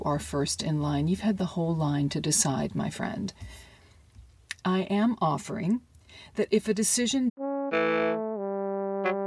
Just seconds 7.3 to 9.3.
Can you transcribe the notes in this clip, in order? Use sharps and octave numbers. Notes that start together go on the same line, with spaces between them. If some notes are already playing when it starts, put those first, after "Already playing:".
C#4
E3 A3
G3
F#3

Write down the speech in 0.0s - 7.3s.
are first in line. You've had the whole line to decide, my friend. I am offering that if a decision